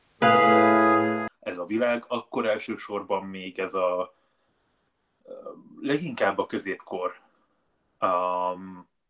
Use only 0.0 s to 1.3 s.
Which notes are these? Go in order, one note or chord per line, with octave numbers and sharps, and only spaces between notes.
A2 G#4 B4 F5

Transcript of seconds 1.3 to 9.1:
ez a világ, akkor elsősorban még ez a leginkább a középkor, um,